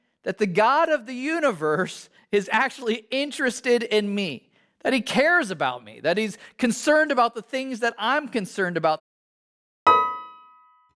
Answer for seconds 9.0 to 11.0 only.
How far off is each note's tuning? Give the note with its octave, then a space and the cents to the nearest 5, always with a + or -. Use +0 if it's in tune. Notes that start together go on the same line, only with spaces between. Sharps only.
B5 +0 D#6 +30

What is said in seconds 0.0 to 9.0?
that the God of the universe is actually interested in me? that he cares about me, that he's concerned about the things that I'm concerned about,